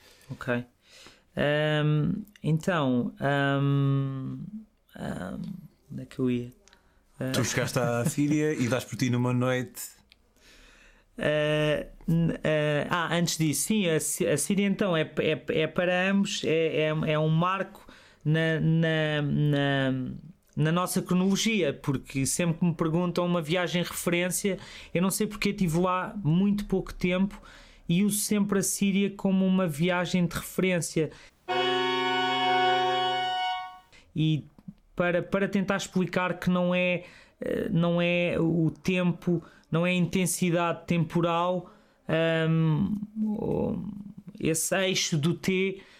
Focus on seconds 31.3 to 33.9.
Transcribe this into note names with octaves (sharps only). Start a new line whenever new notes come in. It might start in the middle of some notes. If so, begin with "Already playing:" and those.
C3 F#4 F#5 A#5 C#6